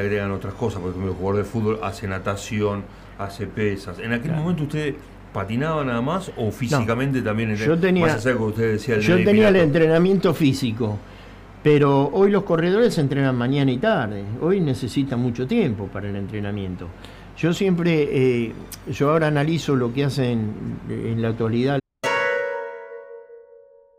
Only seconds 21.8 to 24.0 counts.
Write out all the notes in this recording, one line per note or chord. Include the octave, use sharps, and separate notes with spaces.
A#4 B4 C#5 E5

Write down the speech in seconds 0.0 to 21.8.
agregan otras cosas. Por ejemplo, el jugador de fútbol hace natación, hace pesas. ¿En aquel momento usted patinaba nada más o físicamente también? Yo tenía, usted decía, yo tenía el entrenamiento físico. Pero hoy los corredores entrenan mañana y tarde. Hoy necesitan mucho tiempo para el entrenamiento. Yo siempre, eh, yo ahora analizo lo que hacen en la actualidad